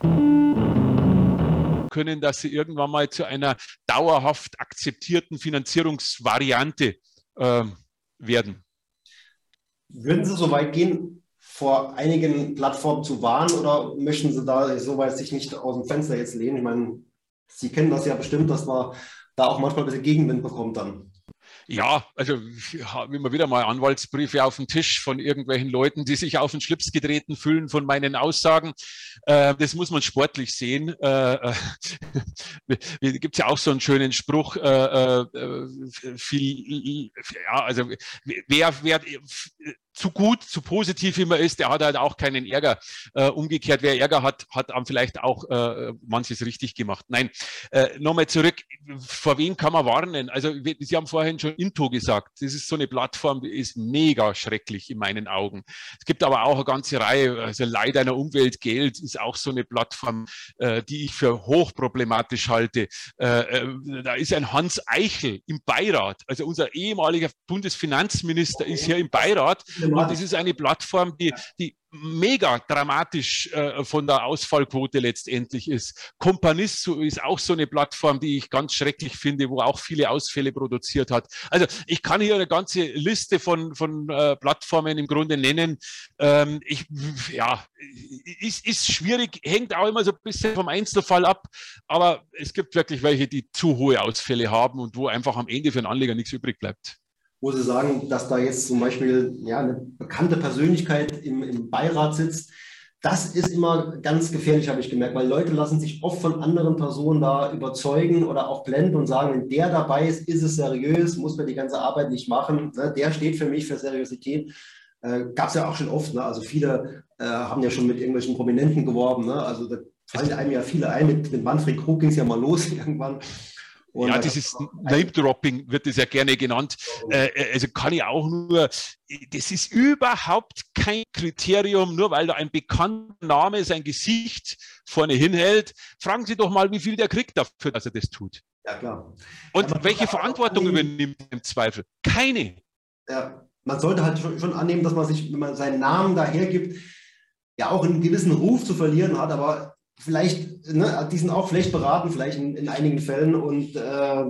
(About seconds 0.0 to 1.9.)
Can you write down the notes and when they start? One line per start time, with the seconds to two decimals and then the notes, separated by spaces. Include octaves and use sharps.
0.03 F1 E3
0.18 D4
0.56 E1 A2
0.75 F1 G#2 C3
1.01 D2 G#2 C3 F#3
1.38 E1 D#2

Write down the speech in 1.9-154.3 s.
können, dass sie irgendwann mal zu einer dauerhaft akzeptierten Finanzierungsvariante äh, werden. Würden Sie so weit gehen, vor einigen Plattformen zu warnen oder möchten Sie da so weit sich nicht aus dem Fenster jetzt lehnen? Ich meine, Sie kennen das ja bestimmt, dass man da auch manchmal ein bisschen Gegenwind bekommt dann. Ja, also ich habe immer wieder mal Anwaltsbriefe auf dem Tisch von irgendwelchen Leuten, die sich auf den Schlips getreten fühlen von meinen Aussagen. Äh, das muss man sportlich sehen. Äh, äh, gibt ja auch so einen schönen Spruch. Äh, äh, viel, ja, also wer, wer zu gut, zu positiv immer ist, der hat halt auch keinen Ärger. Äh, umgekehrt, wer Ärger hat, hat dann vielleicht auch äh, manches richtig gemacht. Nein, äh, nochmal zurück, vor wem kann man warnen? Also Sie haben vorhin schon Into gesagt, das ist so eine Plattform, die ist mega schrecklich in meinen Augen. Es gibt aber auch eine ganze Reihe, also Leid einer Umwelt, Geld ist auch so eine Plattform, äh, die ich für hochproblematisch halte. Äh, äh, da ist ein Hans Eichel im Beirat, also unser ehemaliger Bundesfinanzminister ist hier im Beirat und das ist eine Plattform, die, die mega dramatisch äh, von der Ausfallquote letztendlich ist. Companisso ist auch so eine Plattform, die ich ganz schrecklich finde, wo auch viele Ausfälle produziert hat. Also ich kann hier eine ganze Liste von, von äh, Plattformen im Grunde nennen. Ähm, ich, ja, ist, ist schwierig, hängt auch immer so ein bisschen vom Einzelfall ab, aber es gibt wirklich welche, die zu hohe Ausfälle haben und wo einfach am Ende für einen Anleger nichts übrig bleibt wo Sie sagen, dass da jetzt zum Beispiel ja, eine bekannte Persönlichkeit im, im Beirat sitzt. Das ist immer ganz gefährlich, habe ich gemerkt, weil Leute lassen sich oft von anderen Personen da überzeugen oder auch blenden und sagen, wenn der dabei ist, ist es seriös, muss man die ganze Arbeit nicht machen. Ne? Der steht für mich für Seriosität. Äh, Gab es ja auch schon oft. Ne? Also viele äh, haben ja schon mit irgendwelchen Prominenten geworben. Ne? Also da fallen einem ja viele ein. Mit, mit Manfred Krug ging es ja mal los irgendwann. Und ja, dieses Name-Dropping wird das ja gerne genannt. Äh, also kann ich auch nur, das ist überhaupt kein Kriterium, nur weil da ein bekannter Name sein Gesicht vorne hinhält. Fragen Sie doch mal, wie viel der kriegt dafür, dass er das tut. Ja, klar. Und ja, welche Verantwortung übernimmt im Zweifel? Keine. Ja, man sollte halt schon, schon annehmen, dass man sich, wenn man seinen Namen dahergibt, ja auch einen gewissen Ruf zu verlieren hat, aber vielleicht, ne, die sind auch schlecht beraten, vielleicht in, in einigen Fällen und äh,